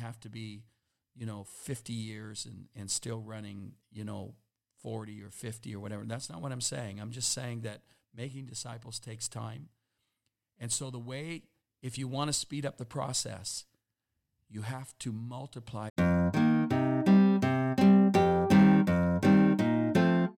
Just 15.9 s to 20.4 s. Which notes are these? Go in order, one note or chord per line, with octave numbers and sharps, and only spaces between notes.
F2
D#3 A#3
C3 D#4
G3 C4
C3
G3 C4
F2 G4
D#3 G3 C4
F2
D#3 G3 C4
A#2 D#4
F3 A3 C4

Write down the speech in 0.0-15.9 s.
have to be, you know, 50 years and, and still running, you know, 40 or 50 or whatever. That's not what I'm saying. I'm just saying that making disciples takes time. And so the way, if you want to speed up the process, you have to multiply